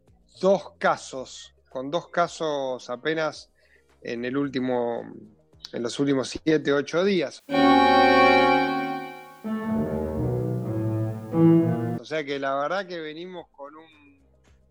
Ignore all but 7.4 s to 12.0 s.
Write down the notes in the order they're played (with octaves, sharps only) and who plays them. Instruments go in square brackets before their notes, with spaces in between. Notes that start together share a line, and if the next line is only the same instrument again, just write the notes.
[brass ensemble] D#2 C4 C#4 [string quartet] F#4 G5
[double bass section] A3
D#2
B1
A2
E3
A#2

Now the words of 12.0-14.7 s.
O sea que la verdad que venimos con un